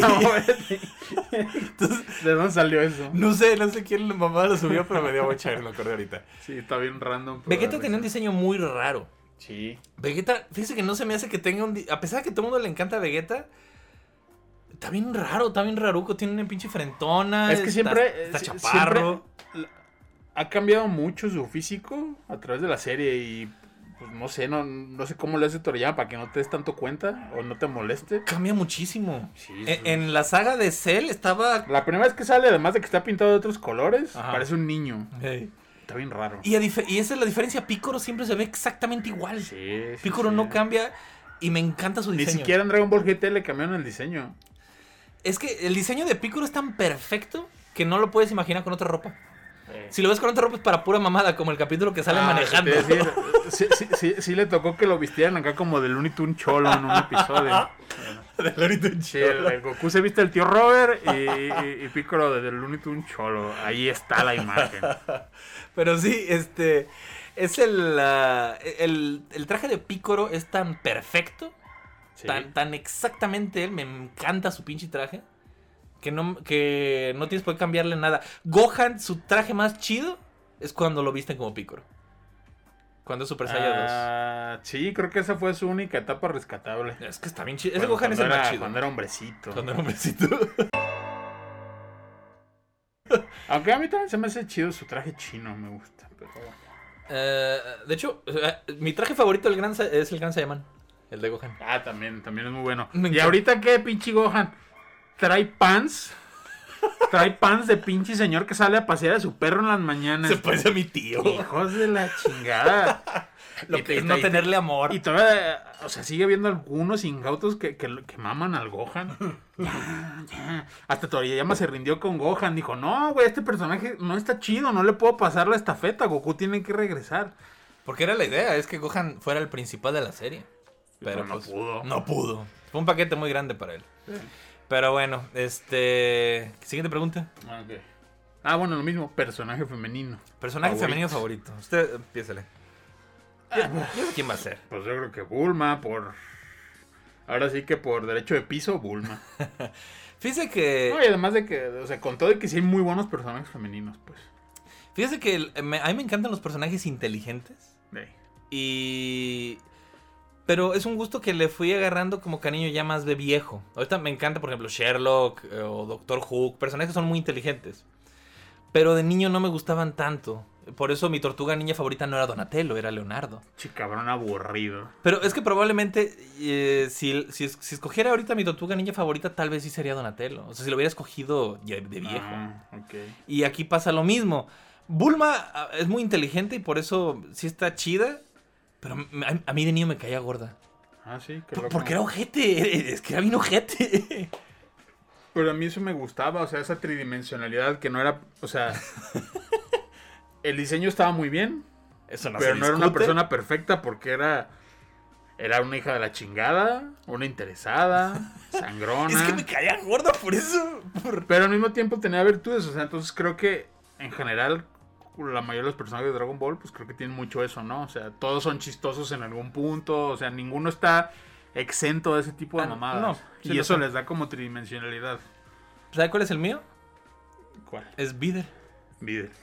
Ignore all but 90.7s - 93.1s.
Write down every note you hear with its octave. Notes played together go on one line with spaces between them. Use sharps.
G#1 C#5 A5 E7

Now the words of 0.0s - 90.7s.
Yo la amo, Betty. ¿De dónde salió eso? No sé, no sé quién mamá lo subió, pero me dio mucha me acordé ahorita. Sí, está bien random. Vegeta tenía un diseño muy raro. Sí. Vegeta, fíjese que no se me hace que tenga un... A pesar de que todo el mundo le encanta Vegeta, está bien raro, está bien raruco, tiene una pinche frentona. Es que está- siempre. Está eh, chaparro. siempre ha cambiado mucho su físico a través de la serie y. Pues no sé, no, no sé cómo le hace Toriyama para que no te des tanto cuenta o no te moleste. Cambia muchísimo. Sí, En, la saga de Cell estaba... La primera vez que sale, además de que está pintado de otros colores, Ajá. parece un niño. Hey. Está bien raro. Y, esa es la diferencia, Picoro siempre se ve exactamente igual. Sí, sí, Picoro sí. no cambia y me encanta su Ni diseño. siquiera en Dragon Ball GT le cambiaron el diseño. Es que el diseño de Picoro es tan perfecto que no lo puedes imaginar con otra ropa. Eh. Si lo ves con otra ropa es para pura mamada, como el capítulo que sale Ah, manejando. sí, sí, sí, sí le tocó que lo vistieran acá como de Looney Tunes Cholo en un episodio. De Looney Tunes el, el Goku se viste el tío Robert y, y, y Piccolo de Looney Tunes Cholo. Ahí está la imagen. Pero sí, este. Es el, ah, el. El traje de Picoro es tan perfecto. Tan, tan exactamente él. Me encanta su pinche traje. Que no, que no tienes por qué cambiarle nada. Gohan, su traje más chido. Es cuando lo visten como Picoro. Cuando es Super Saiyan Ah, sí, creo que esa fue su única etapa rescatable. 2. Es que está bien chido. Ese Gohan es el más chido. Cuando era hombrecito. Cuando era hombrecito.